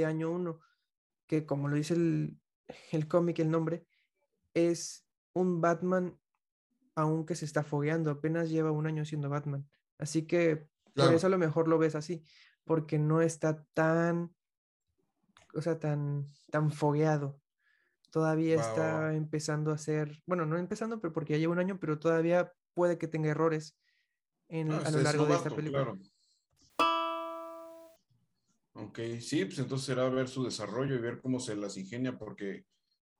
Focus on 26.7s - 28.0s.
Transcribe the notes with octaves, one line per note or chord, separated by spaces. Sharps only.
E4 D6 E6 E7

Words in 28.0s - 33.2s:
Ok, sí, pues entonces será ver su desarrollo y ver cómo se las ingenia, porque